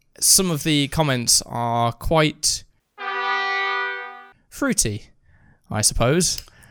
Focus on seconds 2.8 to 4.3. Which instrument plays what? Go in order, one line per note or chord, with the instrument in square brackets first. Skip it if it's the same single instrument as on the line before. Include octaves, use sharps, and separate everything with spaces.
[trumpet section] B3 G4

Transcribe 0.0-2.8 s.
some of the comments are quite